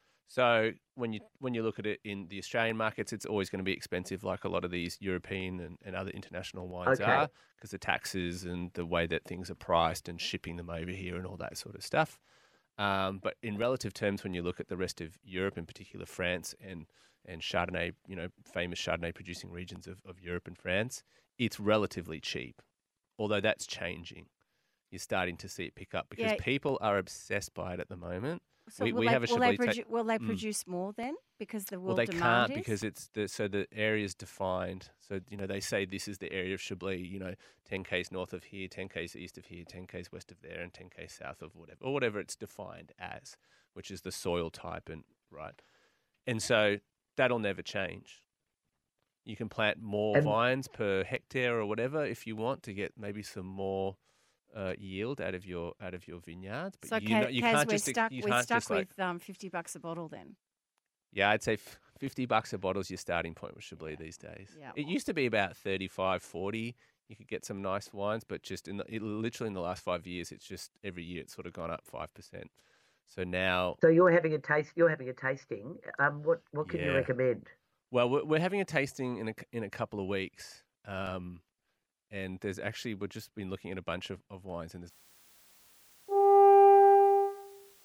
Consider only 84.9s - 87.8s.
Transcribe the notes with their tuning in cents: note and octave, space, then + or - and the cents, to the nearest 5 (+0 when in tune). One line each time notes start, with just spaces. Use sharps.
G4 +25